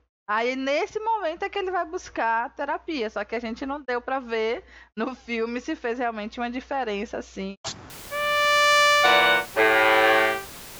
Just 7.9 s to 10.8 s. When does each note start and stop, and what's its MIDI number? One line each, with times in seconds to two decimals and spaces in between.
8.13 9.44 74
9.03 9.38 46
9.03 9.38 52
9.03 9.38 78
9.57 10.32 45
9.57 10.44 67